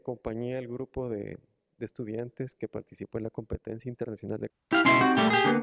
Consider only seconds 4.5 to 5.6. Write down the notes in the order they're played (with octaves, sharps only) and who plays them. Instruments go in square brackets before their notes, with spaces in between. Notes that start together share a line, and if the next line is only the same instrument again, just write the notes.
[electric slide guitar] E4 [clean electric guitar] G4 F5
[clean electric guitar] C#2 B2 C6 [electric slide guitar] C#4 E4 E5
[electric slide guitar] C4 D#4 G4 [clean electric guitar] F#4
[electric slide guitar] A#2 [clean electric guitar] G3 A3 G4
[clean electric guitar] G4 G#4
[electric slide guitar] D3 A#3 B3